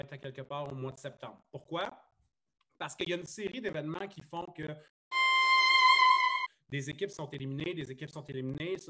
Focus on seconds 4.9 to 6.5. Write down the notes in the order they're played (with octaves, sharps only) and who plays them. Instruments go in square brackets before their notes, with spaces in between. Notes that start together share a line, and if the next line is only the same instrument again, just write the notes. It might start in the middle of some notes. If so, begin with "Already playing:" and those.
[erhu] C6